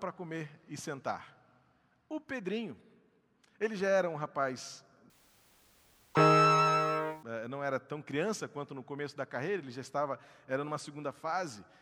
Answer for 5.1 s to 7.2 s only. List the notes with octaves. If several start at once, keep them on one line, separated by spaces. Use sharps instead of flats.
D#3 G#4 D#5 E6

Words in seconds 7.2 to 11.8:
não era tão criança quanto no começo da carreira, ele já estava, era numa segunda fase,